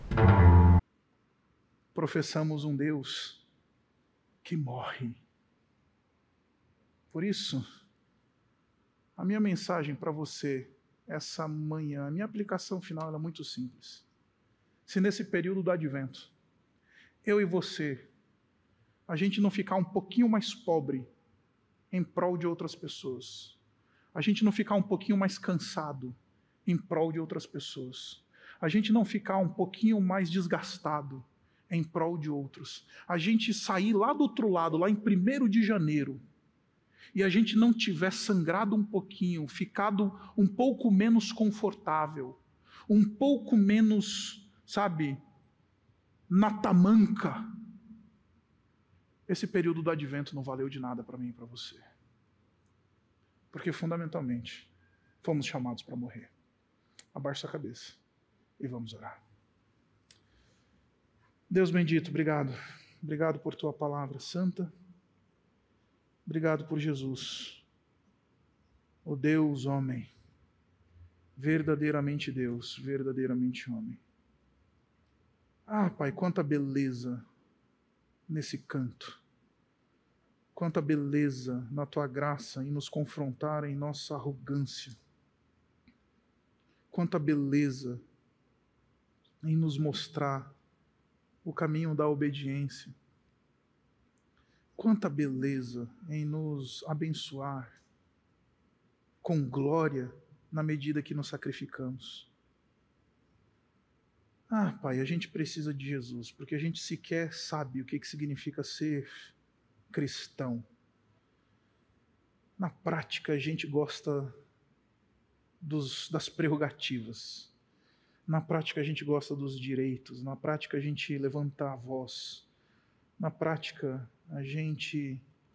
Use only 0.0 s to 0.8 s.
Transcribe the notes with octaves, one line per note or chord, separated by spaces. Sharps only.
G#2
A2
F#2
G2
F2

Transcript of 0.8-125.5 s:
Professamos um Deus que morre. Por isso, a minha mensagem para você essa manhã, a minha aplicação final é muito simples. Se nesse período do advento, eu e você, a gente não ficar um pouquinho mais pobre em prol de outras pessoas, a gente não ficar um pouquinho mais cansado em prol de outras pessoas, a gente não ficar um pouquinho mais desgastado em prol de outros. A gente sair lá do outro lado, lá em 1 de janeiro, e a gente não tiver sangrado um pouquinho, ficado um pouco menos confortável, um pouco menos, sabe, na tamanca, esse período do advento não valeu de nada para mim e para você. Porque fundamentalmente fomos chamados para morrer. Abaixe sua cabeça e vamos orar. Deus bendito, obrigado. Obrigado por tua palavra santa. Obrigado por Jesus, o Deus homem, verdadeiramente Deus, verdadeiramente homem. Ah, Pai, quanta beleza nesse canto. Quanta beleza na tua graça em nos confrontar em nossa arrogância. Quanta beleza em nos mostrar o caminho da obediência. Quanta beleza em nos abençoar com glória na medida que nos sacrificamos. Ah, Pai, a gente precisa de Jesus, porque a gente sequer sabe o que, que significa ser cristão. Na prática, a gente gosta dos, das prerrogativas. Na prática, a gente gosta dos direitos, na prática, a gente levanta a voz, na prática, a gente